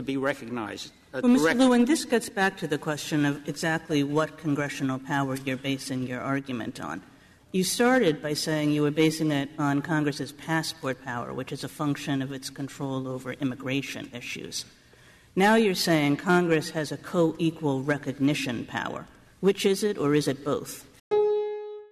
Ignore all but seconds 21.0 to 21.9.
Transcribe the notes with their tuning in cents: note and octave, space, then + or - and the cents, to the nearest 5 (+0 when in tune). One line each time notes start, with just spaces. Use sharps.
G#4 +15